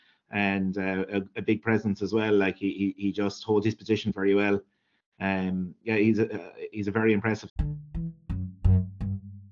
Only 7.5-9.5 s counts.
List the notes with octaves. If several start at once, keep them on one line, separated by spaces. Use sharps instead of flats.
D3
E3
F#2
F#2
G2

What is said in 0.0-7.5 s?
and uh, a, a, big presence as well. Like he, he just holds his position very well. Um, yeah, he's a he's a very impressive